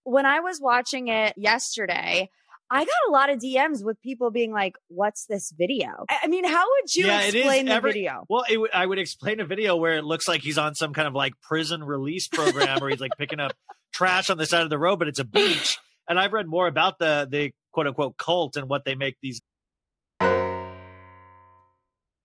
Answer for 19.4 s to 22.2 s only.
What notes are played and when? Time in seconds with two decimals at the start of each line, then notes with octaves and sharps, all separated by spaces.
20.20 F#2 A#4 C5 F#6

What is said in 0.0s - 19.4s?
when I was watching it yesterday, I got a lot of DMs with people being like, "What's this video?" I mean, how would you yeah, explain the every, video? Well, w- I would explain a video where it looks like he's on some kind of like prison release program, where he's like picking up trash on the side of the road, but it's a beach. And I've read more about the the quote unquote cult and what they make these